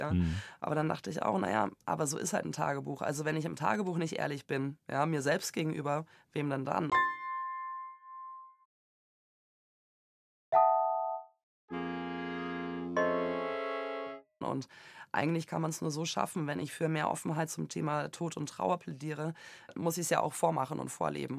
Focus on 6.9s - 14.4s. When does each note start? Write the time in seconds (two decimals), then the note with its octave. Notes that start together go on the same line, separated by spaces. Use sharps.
6.92 C6 A6
10.52 E5 F#5 A5 D#6
11.71 F2 A#3 F4 G#4
12.97 C#4 G#4 A4 C5 D#5 E5 C6 C#6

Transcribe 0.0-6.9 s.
Ja. Mhm. Aber dann dachte ich auch, naja, aber so ist halt ein Tagebuch. Also wenn ich im Tagebuch nicht ehrlich bin, ja, mir selbst gegenüber, wem denn dann?